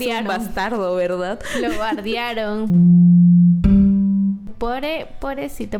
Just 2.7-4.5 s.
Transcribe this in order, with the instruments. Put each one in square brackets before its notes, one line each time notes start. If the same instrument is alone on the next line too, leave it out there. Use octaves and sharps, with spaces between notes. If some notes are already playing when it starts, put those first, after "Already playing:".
Already playing: [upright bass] F3
G3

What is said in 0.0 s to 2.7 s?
un bardearon. bastardo, ¿verdad? Lo guardiaron.